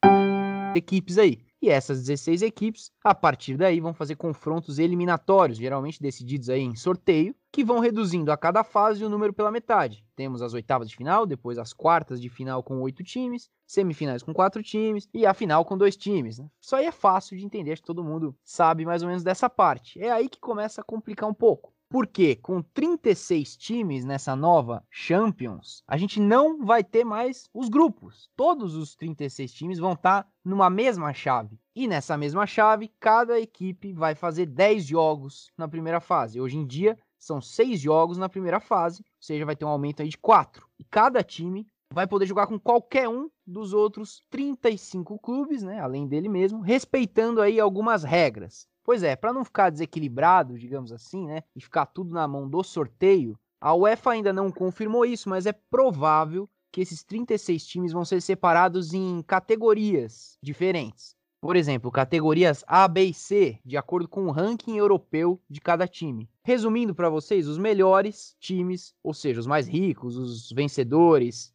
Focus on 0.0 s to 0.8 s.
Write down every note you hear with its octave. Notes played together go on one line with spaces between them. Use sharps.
G3 G5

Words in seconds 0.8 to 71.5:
equipes aí. E essas 16 equipes, a partir daí, vão fazer confrontos eliminatórios, geralmente decididos aí em sorteio, que vão reduzindo a cada fase o número pela metade. Temos as oitavas de final, depois as quartas de final com oito times, semifinais com quatro times e a final com dois times. Né? Isso aí é fácil de entender, acho que todo mundo sabe mais ou menos dessa parte. É aí que começa a complicar um pouco. Porque com 36 times nessa nova Champions, a gente não vai ter mais os grupos. Todos os 36 times vão estar tá numa mesma chave. E nessa mesma chave, cada equipe vai fazer 10 jogos na primeira fase. Hoje em dia, são 6 jogos na primeira fase, ou seja, vai ter um aumento aí de 4. E cada time vai poder jogar com qualquer um dos outros 35 clubes, né, além dele mesmo, respeitando aí algumas regras. Pois é, para não ficar desequilibrado, digamos assim, né, e ficar tudo na mão do sorteio, a UEFA ainda não confirmou isso, mas é provável que esses 36 times vão ser separados em categorias diferentes. Por exemplo, categorias A, B e C, de acordo com o ranking europeu de cada time. Resumindo para vocês, os melhores times, ou seja, os mais ricos, os vencedores,